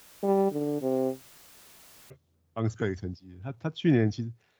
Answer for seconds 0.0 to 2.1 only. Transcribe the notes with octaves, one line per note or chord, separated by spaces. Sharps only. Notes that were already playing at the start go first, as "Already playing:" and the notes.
G3
D3
C3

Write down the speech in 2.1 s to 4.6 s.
back 成绩，他他去年其实。